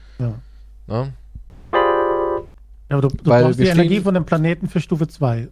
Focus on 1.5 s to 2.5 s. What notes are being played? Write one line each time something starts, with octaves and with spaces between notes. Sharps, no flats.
F4 G4 G#4 C5 D5 B5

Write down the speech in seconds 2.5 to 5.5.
Ja, aber du, du brauchst die Energie von dem Planeten für Stufe 2.